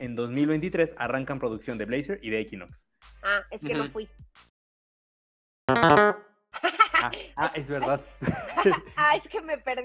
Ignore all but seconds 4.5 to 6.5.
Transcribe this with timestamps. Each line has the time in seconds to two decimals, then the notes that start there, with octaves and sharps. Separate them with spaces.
5.69 C3
5.76 A#3
5.83 E3
5.90 D3
5.97 G#3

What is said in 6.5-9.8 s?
Ah, ah es verdad. ah, es que me perdí.